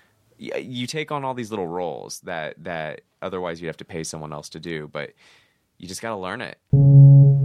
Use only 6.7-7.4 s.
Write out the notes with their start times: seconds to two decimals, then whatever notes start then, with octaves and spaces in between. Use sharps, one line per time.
6.73 C#3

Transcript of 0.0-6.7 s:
You take on all these little roles that, that otherwise you'd have to pay someone else to do, but you just got to learn it.